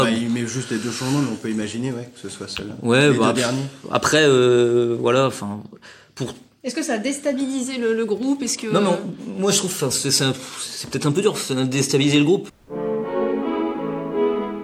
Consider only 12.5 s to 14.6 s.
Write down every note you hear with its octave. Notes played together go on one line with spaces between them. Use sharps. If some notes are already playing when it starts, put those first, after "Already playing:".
D3 F3 A3
A3 C#4 F#4 A#4
B3 E4 G#4
E3 A3 C#4
G#3 B3 E4 G#4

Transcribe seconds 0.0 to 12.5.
Bah, il met juste les deux changements, mais on peut imaginer ouais, que ce soit seul. Ouais, bah, après, euh, voilà, enfin, pour. Est-ce que ça a déstabilisé le, groupe? Est-ce que non, non, moi je trouve, c'est, c'est peut-être un peu dur, déstabiliser le groupe.